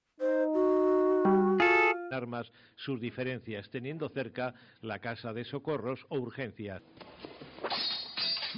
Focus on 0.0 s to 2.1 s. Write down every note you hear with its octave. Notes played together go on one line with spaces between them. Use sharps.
D#4 C5
F#4
G3
F4 G#4 A4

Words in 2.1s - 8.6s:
armas sus diferencias, teniendo cerca la casa de socorros o urgencias